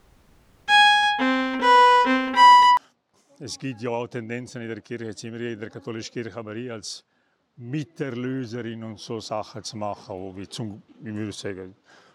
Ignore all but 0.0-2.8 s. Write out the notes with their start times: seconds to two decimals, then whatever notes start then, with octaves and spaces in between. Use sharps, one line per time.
0.69 G#5
1.19 C4
1.62 B4
2.07 C4
2.36 B5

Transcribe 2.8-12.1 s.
Es gibt ja auch Tendenzen in der Kirche, immer in der katholischen Kirche Maria als Miterlöserin und so Sachen zu machen, wie zum, ich würde sagen,